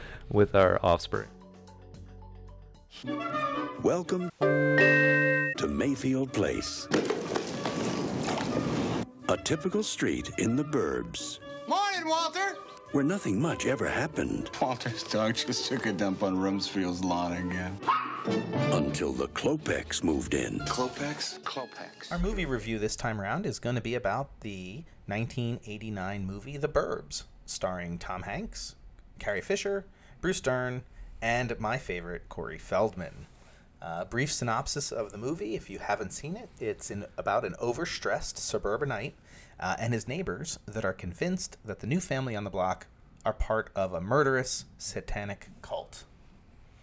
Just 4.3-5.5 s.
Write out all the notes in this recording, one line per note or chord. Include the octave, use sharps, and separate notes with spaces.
D3 F3 G4 C5 D5
B3 G4 D5 A#6 E7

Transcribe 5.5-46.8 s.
to Mayfield Place. A typical street in the burbs Morning, Walter. Where nothing much ever happened Walter's dog just took a dump on Rumsfield's lawn again. until the Klopeks moved in. Klopeks? Klopeks. Our movie review this time around is going to be about the 1989 movie The Burbs, starring Tom Hanks, Carrie Fisher, Bruce Dern, and my favorite, Corey Feldman. Uh, brief synopsis of the movie, if you haven't seen it, it's in, about an overstressed suburbanite uh, and his neighbors that are convinced that the new family on the block are part of a murderous satanic cult.